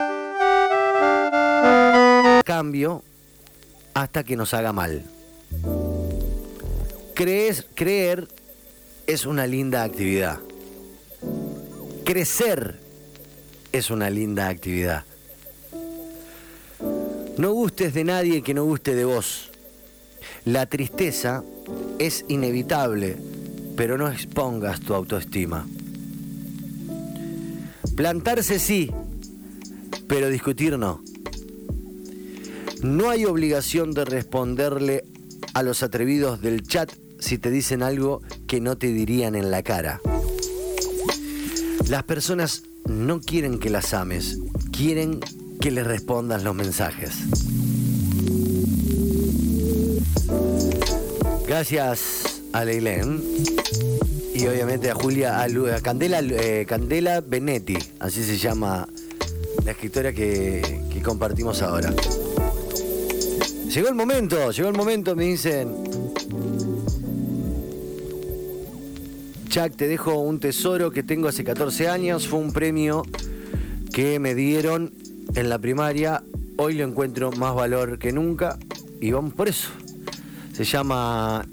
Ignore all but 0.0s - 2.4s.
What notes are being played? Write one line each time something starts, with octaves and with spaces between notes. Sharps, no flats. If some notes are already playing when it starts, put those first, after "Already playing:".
Already playing: D4 G5
G4
G4 F#5
G4 E5
E5
D4 F5
D4 F5
B3 F5
B3 B5
B3 A#5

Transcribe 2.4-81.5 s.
cambio hasta que nos haga mal. Creer, creer es una linda actividad. Crecer es una linda actividad. No gustes de nadie que no guste de vos. La tristeza es inevitable, pero no expongas tu autoestima. Plantarse sí, pero discutir no. No hay obligación de responderle a los atrevidos del chat si te dicen algo que no te dirían en la cara. Las personas no quieren que las ames, quieren que les respondas los mensajes. Gracias a Leilén y obviamente a Julia, a, Lu- a Candela, eh, Benetti, así se llama la escritora que, que compartimos ahora. Llegó el momento, llegó el momento, me dicen. Chuck, te dejo un tesoro que tengo hace 14 años. Fue un premio que me dieron en la primaria. Hoy lo encuentro más valor que nunca y vamos por eso. Se llama